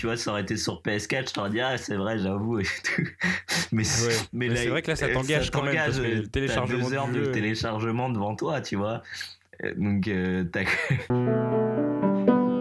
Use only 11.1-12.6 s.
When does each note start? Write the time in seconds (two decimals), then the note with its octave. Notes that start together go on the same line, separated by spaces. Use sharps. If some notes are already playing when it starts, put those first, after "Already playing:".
Already playing: B2
11.26 A3
11.52 A3
11.77 D4
12.02 G3
12.28 B3